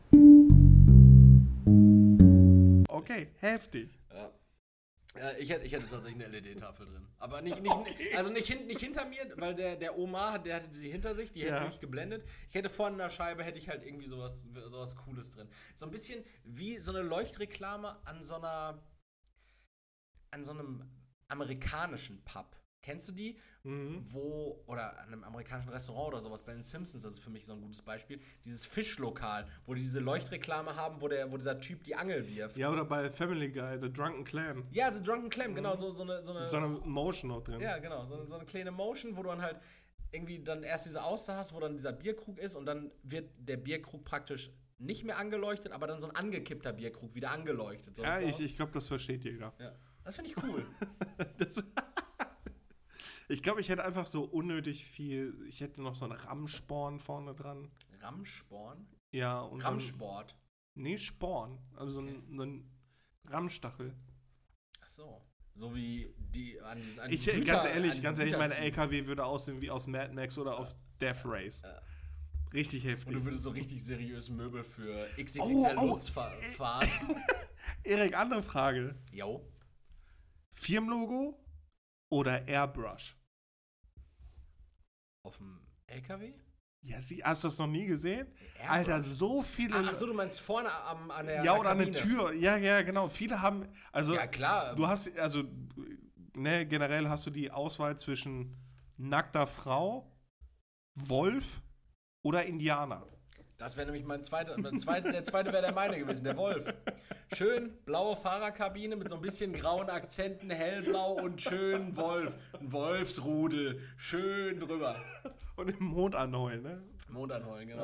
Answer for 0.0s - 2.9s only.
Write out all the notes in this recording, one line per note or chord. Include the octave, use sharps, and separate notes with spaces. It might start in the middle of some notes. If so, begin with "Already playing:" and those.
D4
F#1
C2
G#2
F#2